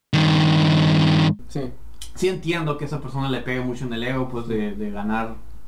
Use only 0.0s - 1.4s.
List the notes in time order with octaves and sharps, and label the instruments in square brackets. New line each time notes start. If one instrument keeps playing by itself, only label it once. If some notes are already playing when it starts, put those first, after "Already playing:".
[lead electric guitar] G2 D#3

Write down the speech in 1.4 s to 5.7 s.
Sí. Sí entiendo que esa persona le pegue mucho en el ego, pues de, de ganar